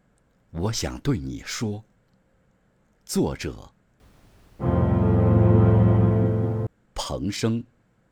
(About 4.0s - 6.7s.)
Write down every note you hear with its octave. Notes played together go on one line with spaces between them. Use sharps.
C2 F2 A2 F3 A3 B3